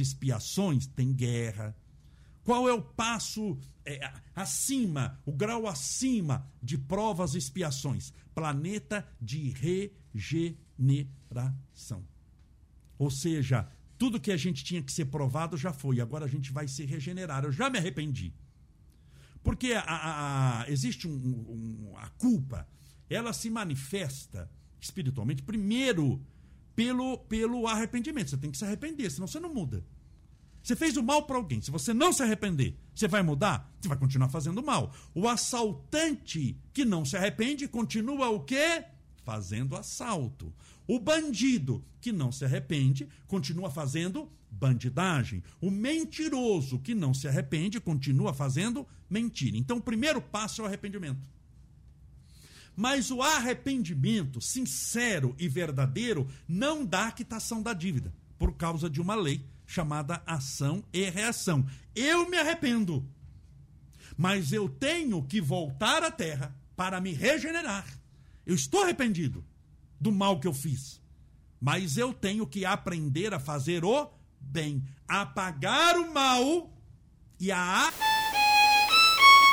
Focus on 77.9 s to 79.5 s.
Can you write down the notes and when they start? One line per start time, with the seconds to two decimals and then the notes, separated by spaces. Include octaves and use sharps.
78.01 A5
78.33 G#5
78.90 E6
79.19 C#6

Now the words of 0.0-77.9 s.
expiações tem guerra. Qual é o passo é, acima, o grau acima de provas e expiações? Planeta de regeneração. Ou seja, tudo que a gente tinha que ser provado já foi, agora a gente vai se regenerar. Eu já me arrependi. Porque a, a, a existe um, um, a culpa, ela se manifesta espiritualmente, primeiro, pelo, pelo arrependimento. Você tem que se arrepender, senão você não muda. Você fez o mal para alguém. Se você não se arrepender, você vai mudar? Você vai continuar fazendo mal. O assaltante que não se arrepende continua o quê? fazendo assalto. O bandido que não se arrepende continua fazendo bandidagem. O mentiroso que não se arrepende continua fazendo mentira. Então, o primeiro passo é o arrependimento. Mas o arrependimento sincero e verdadeiro não dá quitação da dívida, por causa de uma lei chamada ação e reação. Eu me arrependo, mas eu tenho que voltar à terra para me regenerar. Eu estou arrependido do mal que eu fiz. Mas eu tenho que aprender a fazer o bem, apagar o mal e a